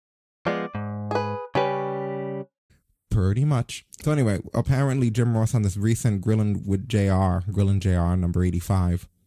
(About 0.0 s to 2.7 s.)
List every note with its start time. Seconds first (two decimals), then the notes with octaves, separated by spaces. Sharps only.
0.47 F3 G#3 B3 D5
0.75 G#2
1.11 G#4 B4
1.55 C#3 G3 C#4 G4 B4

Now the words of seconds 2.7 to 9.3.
pretty much. So anyway, apparently Jim Ross on this recent Grilling with JR, Grilling JR number 85,